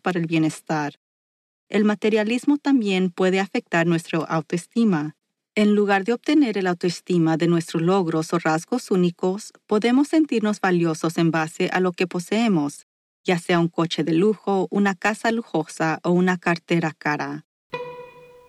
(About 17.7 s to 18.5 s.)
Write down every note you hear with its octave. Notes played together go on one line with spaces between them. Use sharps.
D#2 B4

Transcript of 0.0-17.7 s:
para el bienestar. el materialismo también puede afectar nuestra autoestima. En lugar de obtener el autoestima de nuestros logros o rasgos únicos, podemos sentirnos valiosos en base a lo que poseemos, ya sea un coche de lujo, una casa lujosa o una cartera cara.